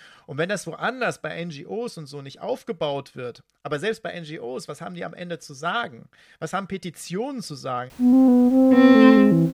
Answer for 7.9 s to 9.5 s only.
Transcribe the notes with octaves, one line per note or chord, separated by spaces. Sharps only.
B3
C4
B3
C4
B3 C4
A3
G#3
E3